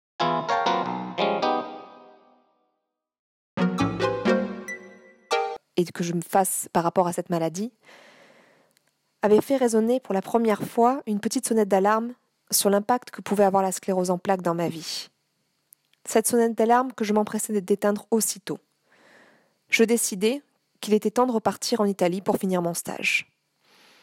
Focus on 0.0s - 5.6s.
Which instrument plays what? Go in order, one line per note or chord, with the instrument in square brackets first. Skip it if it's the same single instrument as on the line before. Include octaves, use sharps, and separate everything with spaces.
[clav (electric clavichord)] E2 E3 E4 F4 G#5
A#4 C#5 F5 G5 A5
F#3 A#3 C4 F4 A#4 B4
B1
F3 G3 G#3 C#4
B3 D#4 G4
[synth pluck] F3 F#3 B3 F#4 A#4
A#1 A2 C#4 G#5 D6 E6
F#4 G4 B4 C5 G#5 C6
G3 G#3 A#3 F#4 A#4 C5
B6
G#4 A#4 D#5 G5 A5 D6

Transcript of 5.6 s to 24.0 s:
et que je me fasse par rapport à cette maladie, avait fait résonner pour la première fois une petite sonnette d'alarme sur l'impact que pouvait avoir la sclérose en plaques dans ma vie. Cette sonnette d'alarme que je m'empressais d'éteindre aussitôt. Je décidai qu'il était temps de repartir en Italie pour finir mon stage.